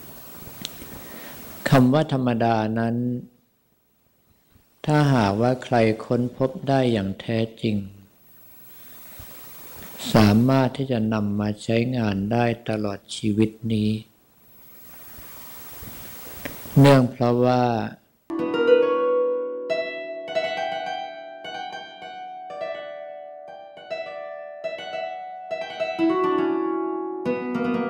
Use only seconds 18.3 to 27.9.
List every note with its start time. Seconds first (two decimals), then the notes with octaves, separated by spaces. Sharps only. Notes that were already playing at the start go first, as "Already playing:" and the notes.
Already playing: D4 E4 F#4
18.39 B3
18.54 A#4
18.67 B4
18.82 C#5
19.70 E5
20.28 F#5
20.35 E5
20.44 F#5
20.57 G5
20.72 F#5
20.86 G5
21.44 F#5
21.54 G5
21.72 G5
22.02 F#5
22.50 D5
22.61 E5
22.74 F#5
23.48 G5
23.77 F#5
23.90 E5
24.06 D5
24.64 E5
24.78 F#5
24.93 E5
25.51 E5
25.61 G5
25.70 F#5
25.80 E5
25.99 E4
26.09 F#4
26.23 D4
26.38 C#4
27.25 B3
27.54 A#3
27.64 B3
27.74 A#3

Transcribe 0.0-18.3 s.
คำว่าธรรมดานั้นถ้าหากว่าใครค้นพบได้อย่างแท้จริงสามารถที่จะนำมาใช้งานได้ตลอดชีวิตนี้เนื่องเพราะว่า